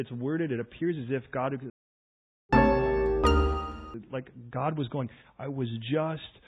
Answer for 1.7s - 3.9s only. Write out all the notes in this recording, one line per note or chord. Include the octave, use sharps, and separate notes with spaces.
A1 D#2 C3 A3 A#3 G4 C#5 A5
D2 A#4 D#6 F6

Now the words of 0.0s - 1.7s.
it's worded, it appears as if God,